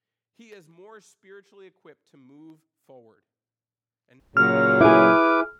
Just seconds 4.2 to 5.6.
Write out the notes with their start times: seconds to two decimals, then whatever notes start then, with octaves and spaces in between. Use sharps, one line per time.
4.37 A#2 C#3 F#3 F6
4.80 E4 G#4 B4 D6